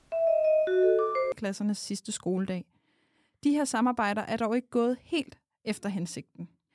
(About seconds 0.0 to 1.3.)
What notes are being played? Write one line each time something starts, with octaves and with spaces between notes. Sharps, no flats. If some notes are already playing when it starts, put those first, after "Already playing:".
E5
D#5
D#5
F#4
A4
D6
C5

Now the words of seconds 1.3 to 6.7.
klassernes sidste skoledag. De her samarbejder er dog ikke gået helt efter hensigten.